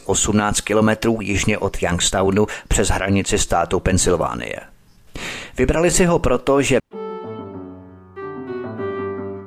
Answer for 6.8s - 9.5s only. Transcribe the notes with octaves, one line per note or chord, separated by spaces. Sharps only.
G3 A4
F#3
A2
G2
F#2
G4
D3
C3
B2 F#4
A2
G2 G4
G2
G2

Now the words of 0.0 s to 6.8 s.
18 kilometrů jižně od Youngstownu přes hranici státu Pensylvánie. Vybrali si ho proto, že